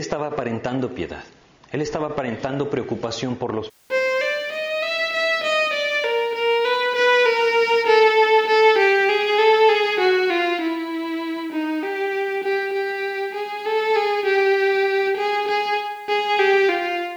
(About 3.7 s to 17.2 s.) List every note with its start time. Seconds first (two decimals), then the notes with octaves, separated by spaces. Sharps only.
3.92 C5
4.21 D5
4.52 D#5
4.82 E5
5.13 E5
5.44 D#5
5.73 D5
6.04 A#4
6.35 A#4
6.65 B4
6.95 B4
7.26 A#4
7.87 A4
8.48 A4
8.78 G4
9.09 G#4
9.38 A4
9.69 G#4
10.00 F#4
10.30 F4
10.61 E4
11.52 D#4
11.83 G4
12.44 G4
12.73 G4
13.35 G#4
13.66 A4
13.96 G#4
14.25 G4
15.17 G#4
15.48 G#4
16.09 G#4
16.39 G4
16.69 F4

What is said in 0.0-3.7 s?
estaba aparentando piedad, él estaba aparentando preocupación por los